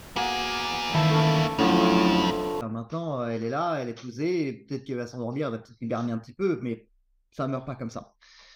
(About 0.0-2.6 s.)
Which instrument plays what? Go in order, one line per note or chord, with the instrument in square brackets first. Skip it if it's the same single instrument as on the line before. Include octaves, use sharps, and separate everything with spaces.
[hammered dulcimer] A#3 [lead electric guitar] B3 G#4 [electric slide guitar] F#4
[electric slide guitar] D#3 E3 [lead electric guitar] A#3 E4 [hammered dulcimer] A4 B4 A5
[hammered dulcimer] A3 C#4
[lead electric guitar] F2 [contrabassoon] A2 [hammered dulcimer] D3 F3 [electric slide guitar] F#3 C#4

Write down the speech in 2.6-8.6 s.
Hein. Maintenant, euh, elle est là, elle est posée, peut-être qu'elle va s'endormir, elle va peut-être garder un petit peu, mais ça ne meurt pas comme ça.